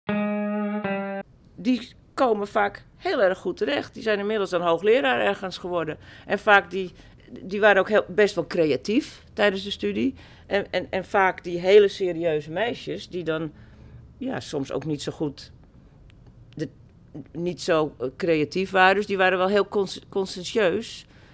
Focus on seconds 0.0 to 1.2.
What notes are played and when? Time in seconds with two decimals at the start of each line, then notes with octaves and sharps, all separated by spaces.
0.09 G#3
0.84 G3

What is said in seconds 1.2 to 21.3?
die komen vaak heel erg goed terecht. Die zijn inmiddels dan hoogleraar ergens geworden. En vaak die, die waren ook heel, best wel creatief tijdens de studie. En, en, en vaak die hele serieuze meisjes, die dan ja, soms ook niet zo goed, niet zo creatief waren. Dus die waren wel heel cons conscientieus.